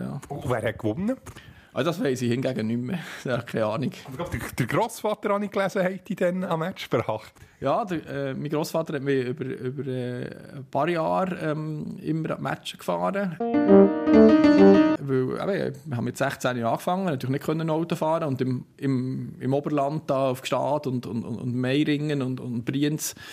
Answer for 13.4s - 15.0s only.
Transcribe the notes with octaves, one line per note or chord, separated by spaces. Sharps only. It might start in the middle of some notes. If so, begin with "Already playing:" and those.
Already playing: A#3
D4
G3 D#4
D#4
A3 D4
D#4
D4
G3 D4
D#4